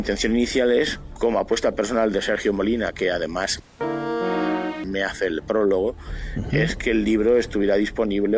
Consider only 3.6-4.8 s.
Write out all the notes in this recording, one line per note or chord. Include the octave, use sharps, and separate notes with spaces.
D3 A#3 E4 A#4
F#3 D#4